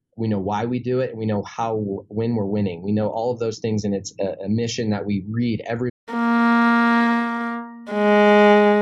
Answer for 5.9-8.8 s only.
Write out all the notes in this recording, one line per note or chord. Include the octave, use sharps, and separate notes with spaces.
A#3
G#3